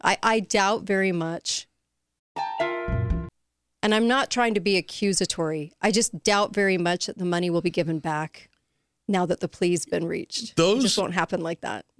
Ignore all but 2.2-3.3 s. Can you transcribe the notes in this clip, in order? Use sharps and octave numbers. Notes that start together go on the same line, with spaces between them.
G5 A5 A#5
F4 A#4 E5
F#2 A#2
E3